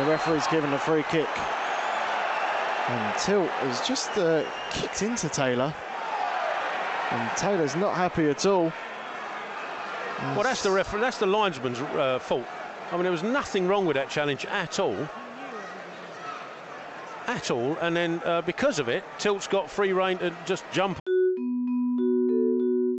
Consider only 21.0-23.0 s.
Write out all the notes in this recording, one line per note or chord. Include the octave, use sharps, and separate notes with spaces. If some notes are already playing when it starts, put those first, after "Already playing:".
F#4
B3
B3
F#4
B3 A4
F#4